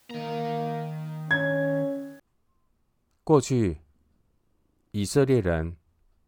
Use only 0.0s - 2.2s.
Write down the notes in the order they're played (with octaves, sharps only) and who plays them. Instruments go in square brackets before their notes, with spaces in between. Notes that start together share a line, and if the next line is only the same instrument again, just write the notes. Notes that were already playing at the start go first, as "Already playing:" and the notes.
[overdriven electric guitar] D#3 A#5 [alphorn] A#3
[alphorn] C#4 [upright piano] G#6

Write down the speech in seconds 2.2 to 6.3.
过去以色列人